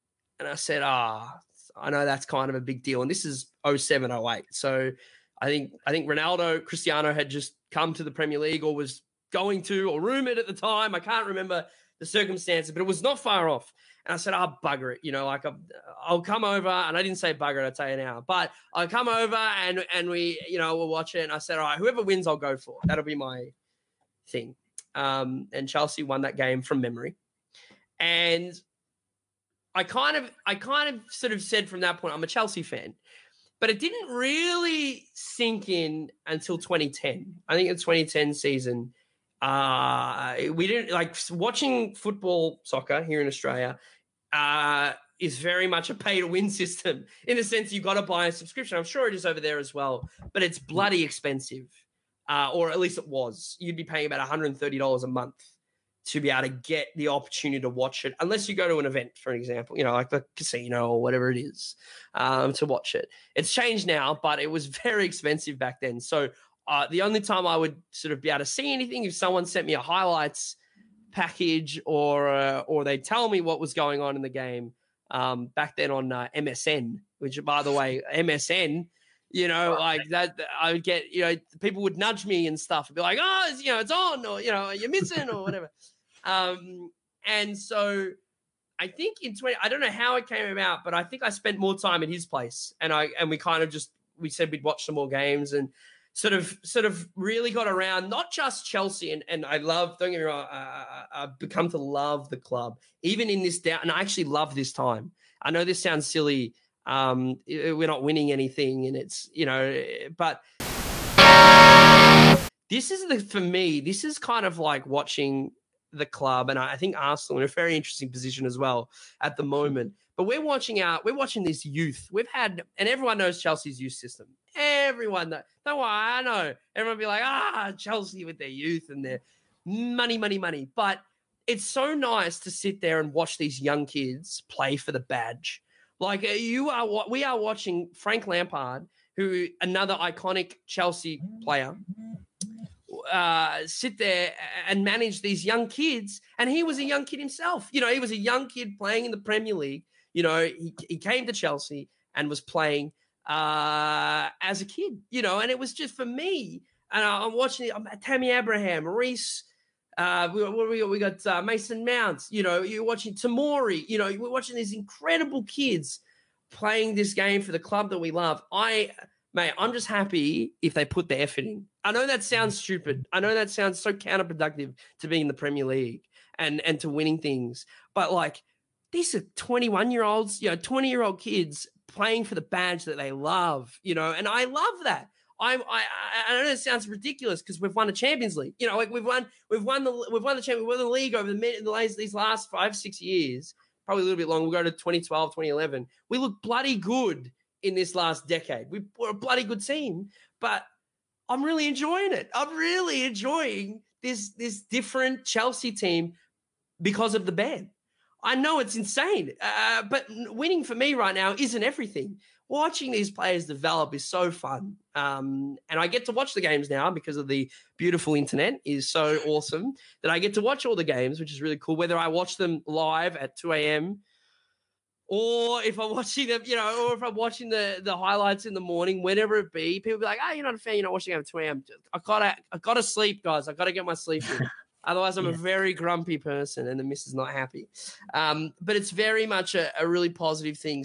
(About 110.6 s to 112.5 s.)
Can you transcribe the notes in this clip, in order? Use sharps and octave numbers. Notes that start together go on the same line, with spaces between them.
D#2 G3 C#5 A#5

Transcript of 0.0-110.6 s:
And I said, ah, I know that's kind of a big deal. And this is 07, 08. So I think, I think Ronaldo, Cristiano had just come to the Premier League or was going to or rumored at the time. I can't remember the circumstances, but it was not far off. And I said, "I'll bugger it," you know, like I'll, I'll come over, and I didn't say bugger it, I'll tell you now, but I'll come over and and we, you know, we'll watch it. And I said, "All right, whoever wins, I'll go for." That'll be my thing. Um, and Chelsea won that game from memory, and I kind of, I kind of sort of said from that point, I'm a Chelsea fan. But it didn't really sink in until 2010. I think the 2010 season, uh, we didn't like watching football soccer here in Australia uh, is very much a pay to win system in the sense you've got to buy a subscription. I'm sure it is over there as well, but it's bloody expensive, uh, or at least it was. You'd be paying about $130 a month to be able to get the opportunity to watch it, unless you go to an event, for example, you know, like the casino or whatever it is, um, to watch it. It's changed now, but it was very expensive back then. So uh, the only time I would sort of be able to see anything if someone sent me a highlights package or uh, or they tell me what was going on in the game. Um, back then on uh, MSN, which by the way, MSN, you know, like that, I would get, you know, people would nudge me and stuff and be like, oh, it's, you know, it's on, or you know, you're missing, or whatever. Um, and so I think in 20, I don't know how it came about, but I think I spent more time at his place, and I and we kind of just we said we'd watch some more games and sort of sort of really got around not just Chelsea and, and I love don't get me wrong I, I, have become to love the club even in this down and I actually love this time I know this sounds silly um we're not winning anything and it's you know but